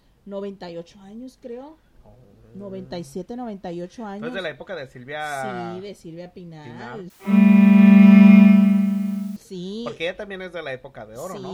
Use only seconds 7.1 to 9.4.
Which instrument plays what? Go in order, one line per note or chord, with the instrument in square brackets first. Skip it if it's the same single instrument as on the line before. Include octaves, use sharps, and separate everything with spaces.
[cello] G3 A3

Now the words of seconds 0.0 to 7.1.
98 años, creo. 97, 98 años. Es de la época de Silvia. Sí, de Silvia Pinal, Pinal.